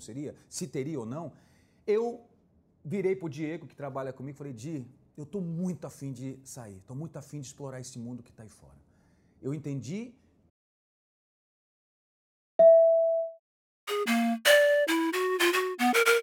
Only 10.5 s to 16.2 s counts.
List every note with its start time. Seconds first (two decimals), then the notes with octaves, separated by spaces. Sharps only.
12.59 E5
13.88 G#4
14.07 A#3
14.46 D5
14.88 E4
15.13 F#4
15.39 F4
15.53 F#4
15.79 B3
15.94 A#4
16.06 A#4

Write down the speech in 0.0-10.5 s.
seria, se teria ou não, eu virei pro Diego, que trabalha comigo, e falei, Di, eu tô muito afim de sair, tô muito afim de explorar esse mundo que tá aí fora. Eu entendi,